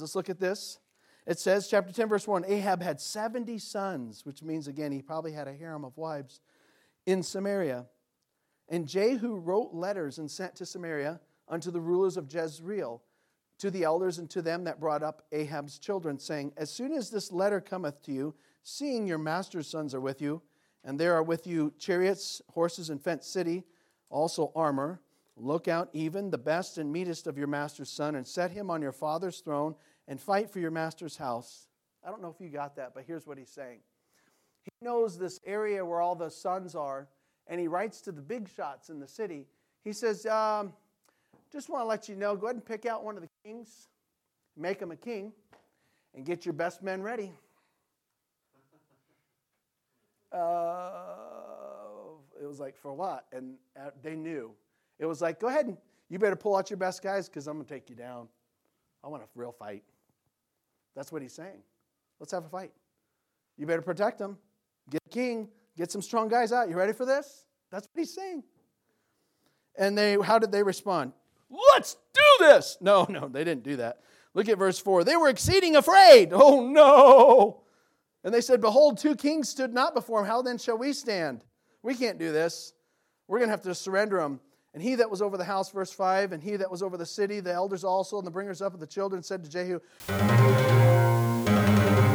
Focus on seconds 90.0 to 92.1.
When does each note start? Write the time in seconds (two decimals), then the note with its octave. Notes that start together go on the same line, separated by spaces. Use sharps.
90.09 G2
90.19 G#2
90.29 A#2
90.38 C3
90.48 C#3
90.58 C3
90.69 A#2
91.47 G#2
91.56 G2
91.67 G#2
91.77 G2
91.87 G#2
91.97 C3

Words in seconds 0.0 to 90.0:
Let's look at this. It says, chapter 10, verse 1 Ahab had 70 sons, which means, again, he probably had a harem of wives in Samaria. And Jehu wrote letters and sent to Samaria unto the rulers of Jezreel, to the elders and to them that brought up Ahab's children, saying, As soon as this letter cometh to you, seeing your master's sons are with you, and there are with you chariots, horses, and fenced city, also armor, look out even the best and meetest of your master's son, and set him on your father's throne, and fight for your master's house. I don't know if you got that, but here's what he's saying. He knows this area where all the sons are, and he writes to the big shots in the city. He says, um, Just want to let you know, go ahead and pick out one of the kings, make him a king, and get your best men ready. Uh, it was like, For what? And uh, they knew. It was like, Go ahead and you better pull out your best guys because I'm going to take you down. I want a real fight. That's what he's saying. Let's have a fight. You better protect them. Get a king. Get some strong guys out. You ready for this? That's what he's saying. And they, how did they respond? Let's do this. No, no, they didn't do that. Look at verse 4. They were exceeding afraid. Oh, no. And they said, Behold, two kings stood not before him. How then shall we stand? We can't do this. We're going to have to surrender them. And he that was over the house, verse 5, and he that was over the city, the elders also, and the bringers up of the children, said to Jehu,